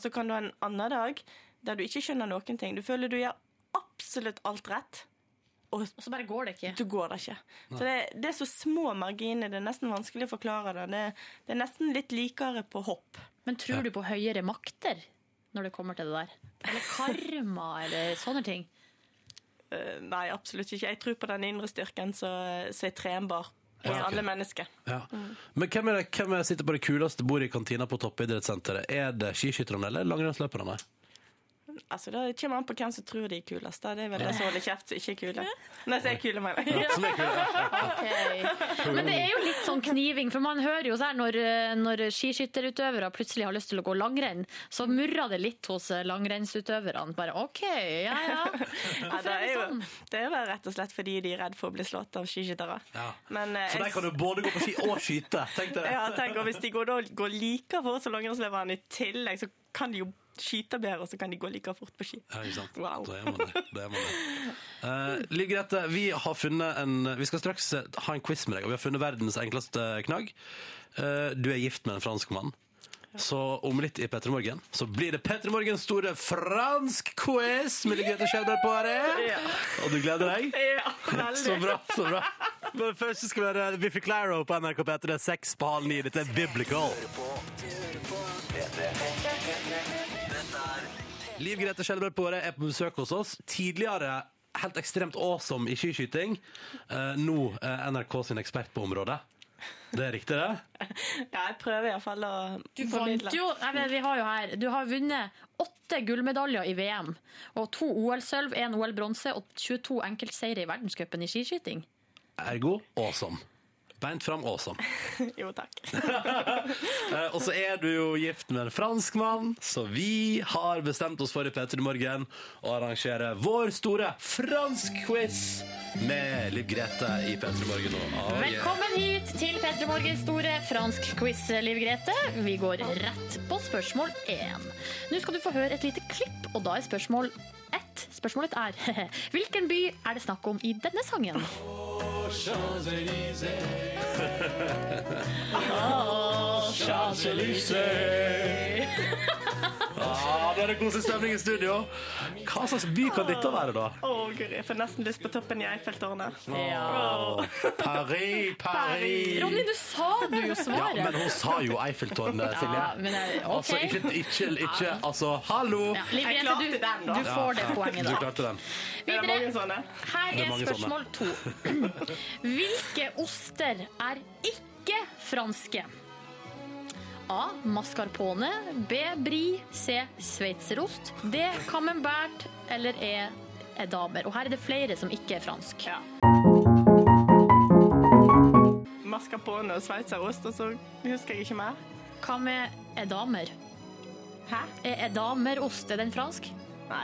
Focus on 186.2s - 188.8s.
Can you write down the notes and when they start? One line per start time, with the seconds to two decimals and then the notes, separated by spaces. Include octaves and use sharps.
186.23 A#2 A#5
186.44 F3 G#3
186.65 A#2
186.87 F3 G#3
187.07 A#2 A#5
187.28 F3 G#3 A#5
187.49 A#2 B5
187.70 F3 G#3
187.91 C#2
188.04 A#5
188.12 B2 B5
188.15 G#3
188.29 C#6
188.33 C#2 B5
188.54 B2 G#3 C#6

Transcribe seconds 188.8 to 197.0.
Mascarpone og sveitserost, og så husker jeg ikke mer. Hva med edamer? Hæ? Er edamerost er den fransk? Nei,